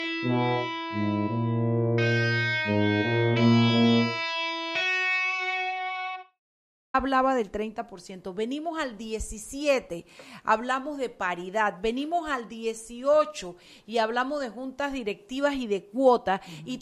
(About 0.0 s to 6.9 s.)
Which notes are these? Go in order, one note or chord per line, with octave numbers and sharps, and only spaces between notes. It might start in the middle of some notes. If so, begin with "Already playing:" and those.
Already playing: E4
B2
G#2
A#2
D#4
G#2
A#2
A#2 E4
A#2
F#4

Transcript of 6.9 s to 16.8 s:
hablaba del 30%, venimos al 17, hablamos de paridad, venimos al 18 y hablamos de juntas directivas y de cuotas, y